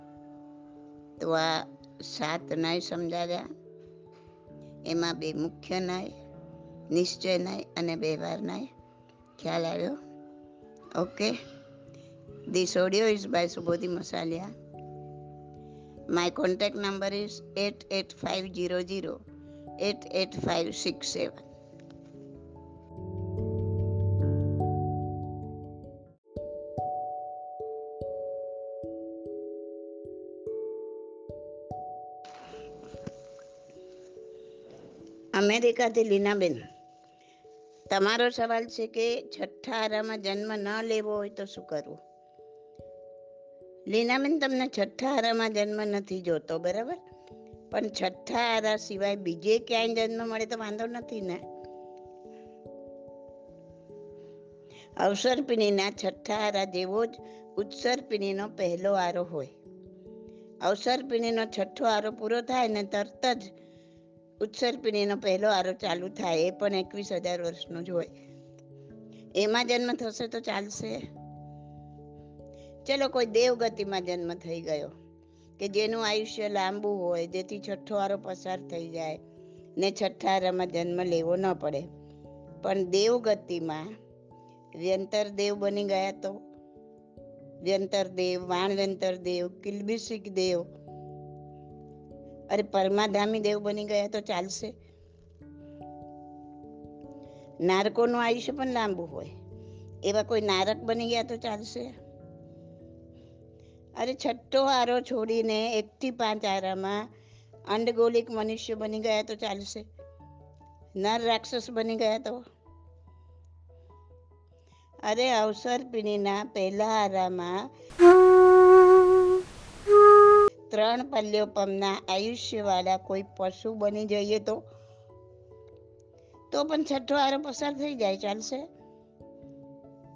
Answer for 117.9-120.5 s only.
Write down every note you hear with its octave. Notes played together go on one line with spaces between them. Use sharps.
F4
F#4
G#4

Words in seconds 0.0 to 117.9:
તો આ સાત નય સમજાવ્યા. એમાં બે મુખ્ય નય, નિશ્ચય નય અને વ્યવહાર નય. ખ્યાલ આવ્યો? Okay. This audio is by Subodhi Masalia. My contact number is 88500 88567. અમેરિકાથી લીનાબેન તમારો સવાલ છે કે છઠ્ઠા આરામાં જન્મ ન લેવો હોય તો શું કરવું લીનાબેન તમને છઠ્ઠા આરામાં જન્મ નથી જોતો, બરાબર? પણ છઠ્ઠા આરા સિવાય બીજે ક્યાંય જન્મ મળે તો વાંધો નથી ને? અવસરપિણીના છઠ્ઠા આરા જેવો જ ઉત્સર્પિણીનો પહેલો આરો હોય. અવસરપિણીનો છઠ્ઠો આરો પૂરો થાય ને તરત જ ઉત્સર્પિણીનો પહેલો આરો ચાલુ થાય, એ પણ એકવીસ હજાર વર્ષનો જ હોય. એમાં જન્મ થશે તો ચાલશે. ચલો કોઈ દેવગતિમાં જન્મ થઈ ગયો, કે જેનું આયુષ્ય લાંબુ હોય, જેથી છઠ્ઠો આરો પસાર થઈ જાય ને છઠ્ઠા આરામાં જન્મ લેવો ન પડે. પણ દેવગતિમાં વ્યંતર દેવ બની ગયા તો? વ્યંતર દેવ વાણવ્યંતર દેવ કિલબિસિક દેવ, અરે પરમાધામી દેવ બની ગયા તો ચાલશે? નારકોનું આયુષ્ય પણ લાંબુ હોય, એવા કોઈ નારક બની ગયા તો ચાલશે? અરે છઠ્ઠો આરો છોડીને એકથી પાંચ આરામાં અંડગોલિક મનુષ્ય બની ગયા તો ચાલશે. નર રાક્ષસ બની ગયા તો. અરે અવસર પીણીના પહેલા આરામાં